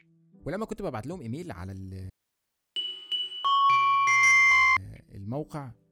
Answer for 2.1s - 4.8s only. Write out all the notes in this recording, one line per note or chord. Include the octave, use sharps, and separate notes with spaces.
F#7
F#7
C#6
D7
C7
C7
C6